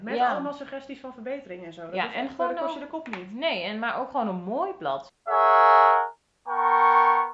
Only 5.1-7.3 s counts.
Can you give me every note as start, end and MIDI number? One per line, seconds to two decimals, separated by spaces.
5.29 6.05 68
5.29 6.05 70
5.29 6.05 73
5.29 6.05 76
5.29 6.05 78
5.29 6.05 80
6.48 7.29 59
6.48 7.29 70
6.48 7.29 79
6.48 7.29 81
6.48 7.29 85